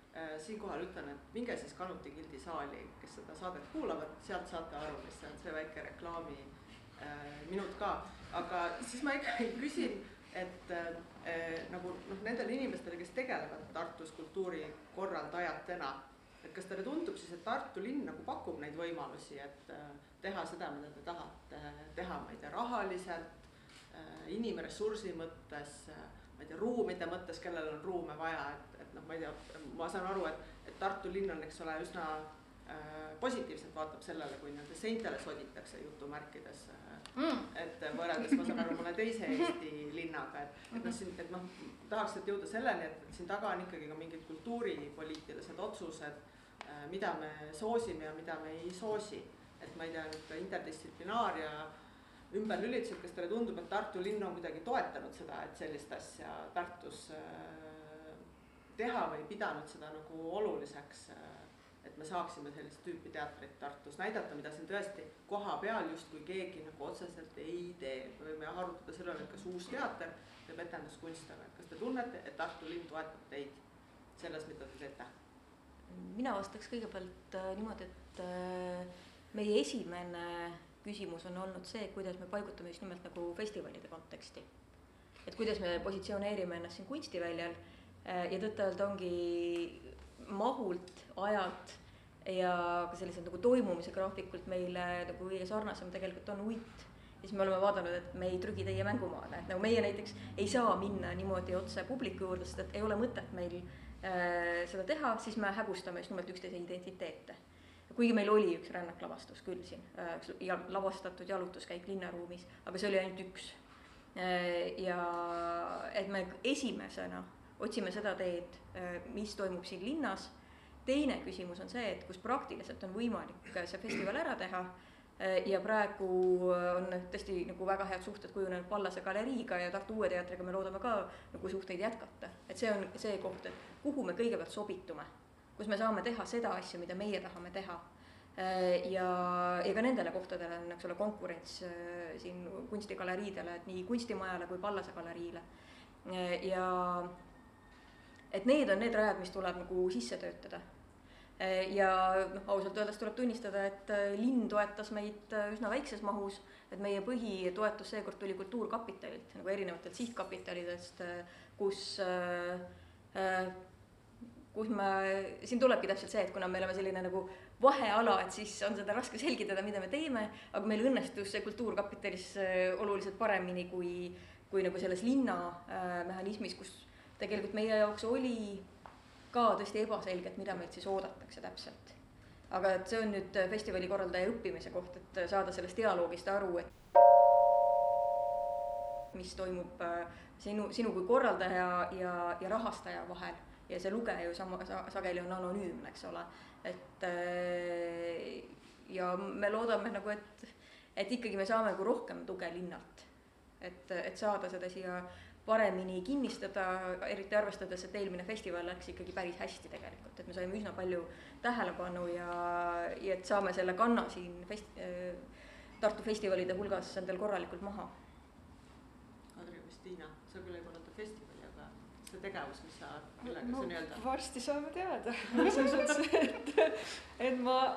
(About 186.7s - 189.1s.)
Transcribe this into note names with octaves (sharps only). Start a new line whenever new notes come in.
C#5 D5 F5 A#5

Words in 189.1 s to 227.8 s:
mis toimub äh, sinu, sinu kui korraldaja ja, ja rahastaja vahel. ja see lugeja ju sama sageli on anonüümne, eks ole, et äh, ja me loodame nagu, et, et ikkagi me saame nagu rohkem tuge linnalt. et, et saada seda siia paremini kinnistada, eriti arvestades, et eelmine festival läks ikkagi päris hästi tegelikult, et me saime üsna palju tähelepanu ja, ja et saame selle kanna siin fest-, Tartu festivalide hulgas endal korralikult maha. Kadri või Stiina, sa küll ei korralda festivali, aga see tegevus, mis sa, millega no, sa nii-öelda. varsti saame teada selles mõttes, et, et ma